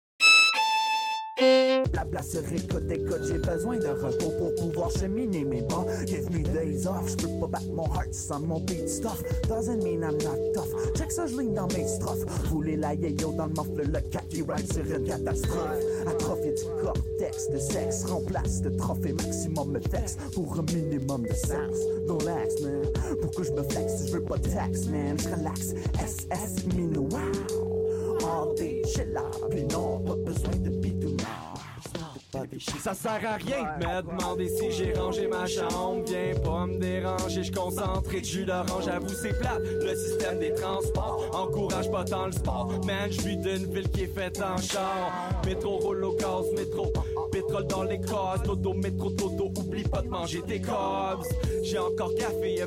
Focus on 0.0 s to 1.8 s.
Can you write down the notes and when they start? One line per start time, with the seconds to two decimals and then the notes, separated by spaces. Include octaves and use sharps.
0.21 E6
0.55 A5
1.38 C4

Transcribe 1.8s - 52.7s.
blabla se récolte. Écoute, j'ai besoin de repos pour pouvoir cheminer mes bas. Give me days off, j'peux pas battre mon heart sans mon beat stuff. Doesn't mean I'm not tough. Je dans mes strophes. Rouler la yayo dans le muffle, le kaki ride sur une catastrophe. Atrophier du cortex de sexe remplace de trophée maximum me flex pour un minimum de sens. Relax, man. Pourquoi je me flex si je veux pas de tax, man? Je relax. SS mino, wow. All day, chill. Puis non, pas besoin de Ça sert à rien de me si j'ai rangé ma chambre. Viens pas me déranger, je concentré de jus d'orange. J'avoue, c'est plate. Le système des transports encourage pas tant le sport. Man, je suis d'une ville qui est faite en char. Métro, roule au métro. Pétrole dans les cases, Toto, métro, Toto. Oublie pas de manger tes cobs. J'ai encore café, y'a